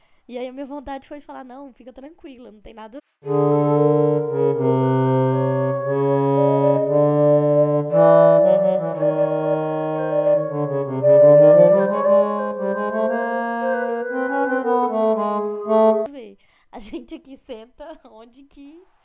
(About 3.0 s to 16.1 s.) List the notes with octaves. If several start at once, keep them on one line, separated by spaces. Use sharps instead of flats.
D3 G#4
A4
A#4
C#3
C3
B4
C5
C#5
C#3
D5
D#5
D5
D#5
D3 D5
E3 D5
F#3
F#3
E3
D#3 C#5
D5
C#5
D5
C#5
D5
C#5
D5
C#5
C#5
C5
D5
D5
C#5
D3
C#3
C3
C#3 D5
D3
D#3
F3
G3
C5
G#3 C#5
G#3 D5
C#5
C5
G3
G#3
A3
A#3
C5
B4
A#4
B4
C4
C#4
C4
B3 A#4
A4
A3
A4
G#3 G#4
A3